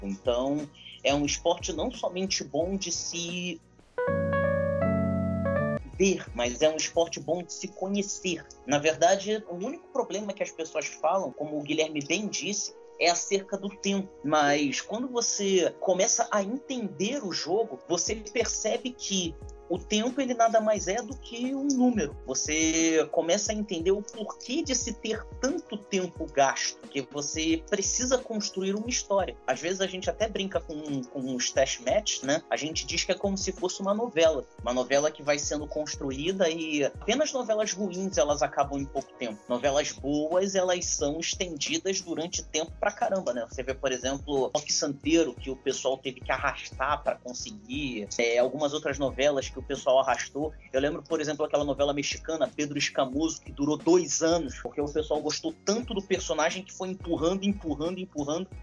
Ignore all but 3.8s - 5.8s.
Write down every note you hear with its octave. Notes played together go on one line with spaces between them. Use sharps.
B4
F#2 E3 A3 C#5
C#5
D5
F#2 C#3 F#3 A3 E5
C#5
D3 A3 D5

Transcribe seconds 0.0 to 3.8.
Então, é um esporte não somente bom de se